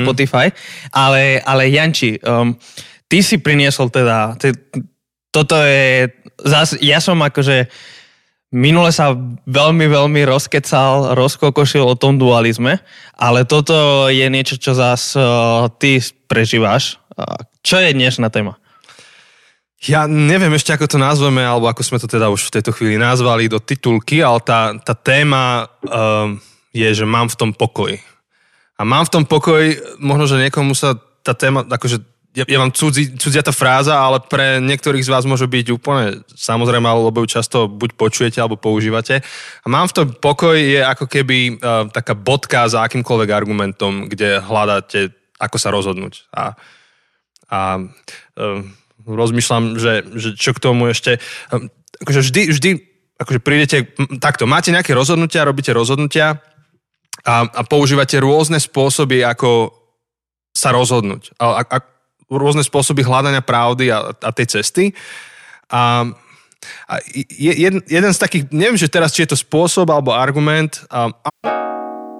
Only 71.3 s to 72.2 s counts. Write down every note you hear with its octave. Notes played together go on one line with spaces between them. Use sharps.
A#3 C#4 D#4 F#4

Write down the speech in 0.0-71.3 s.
Spotify, ale, ale Janči, um, ty si priniesol teda, ty, toto je, zas, ja som akože minule sa veľmi, veľmi rozkecal, rozkokošil o tom dualizme, ale toto je niečo, čo zás uh, ty prežívaš. Uh, čo je dnešná téma? Ja neviem ešte, ako to nazveme, alebo ako sme to teda už v tejto chvíli nazvali do titulky, ale tá, tá téma um, je, že mám v tom pokoj. A mám v tom pokoj, možno, že niekomu sa tá téma, akože ja, ja vám cudzí, cudzia tá fráza, ale pre niektorých z vás môže byť úplne samozrejme, lebo ju často buď počujete, alebo používate. A mám v tom pokoj je ako keby uh, taká bodka za akýmkoľvek argumentom, kde hľadáte, ako sa rozhodnúť. A, a uh, rozmýšľam, že, že čo k tomu ešte... Um, akože vždy, vždy akože prídete takto, máte nejaké rozhodnutia, robíte rozhodnutia a, a používate rôzne spôsoby, ako sa rozhodnúť. A, a, rôzne spôsoby hľadania pravdy a, a tej cesty. A, a jeden, jeden z takých, neviem, že teraz, či je to spôsob alebo argument, a, a